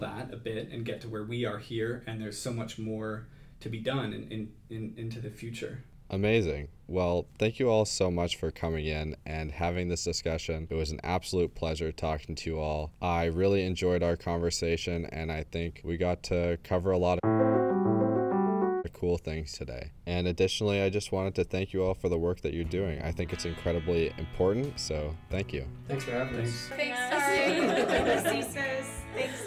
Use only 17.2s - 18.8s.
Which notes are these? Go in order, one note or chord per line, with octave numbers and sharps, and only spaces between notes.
A2
C4
F#4
G3
A2
C4
F#4
G3
A3
F#4